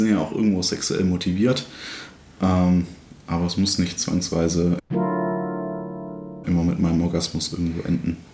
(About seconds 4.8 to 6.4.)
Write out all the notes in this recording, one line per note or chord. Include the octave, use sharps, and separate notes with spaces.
D3 F#3 A3 E4 F4 A#4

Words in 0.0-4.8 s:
sind ja auch irgendwo sexuell motiviert. Ähm, aber es muss nicht zwangsweise